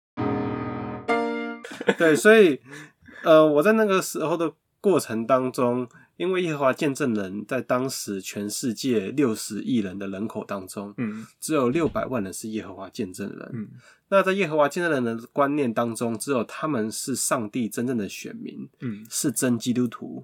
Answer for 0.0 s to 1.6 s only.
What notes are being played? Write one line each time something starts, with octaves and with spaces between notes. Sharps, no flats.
E1 A1 G#2 B2
A#3 D4 A#4 F5 D6 C7